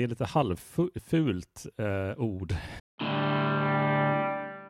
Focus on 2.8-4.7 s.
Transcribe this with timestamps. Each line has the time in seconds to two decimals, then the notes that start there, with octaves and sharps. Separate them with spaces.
3.01 A2 D3 G3